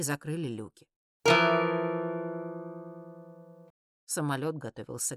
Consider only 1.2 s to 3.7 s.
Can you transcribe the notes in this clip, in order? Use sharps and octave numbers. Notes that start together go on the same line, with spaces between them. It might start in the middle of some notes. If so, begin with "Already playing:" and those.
E3 F3 A#4